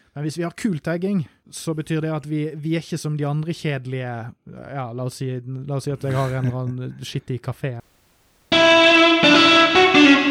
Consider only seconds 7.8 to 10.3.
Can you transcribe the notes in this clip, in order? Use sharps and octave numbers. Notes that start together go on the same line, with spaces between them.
E4
D4
E4
F#4
D4
C#4